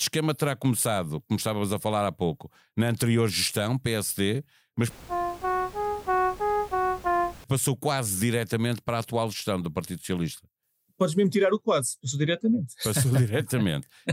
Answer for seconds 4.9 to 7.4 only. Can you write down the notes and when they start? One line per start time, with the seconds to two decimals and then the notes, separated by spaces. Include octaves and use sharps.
5.10 F4
5.43 F#4
5.75 G#4
6.08 F#4
6.40 G#4
6.72 F#4
7.05 F4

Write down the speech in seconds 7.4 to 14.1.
passou quase diretamente para a atual gestão do Partido Socialista. podes mesmo tirar o quase, passou diretamente. Passou diretamente.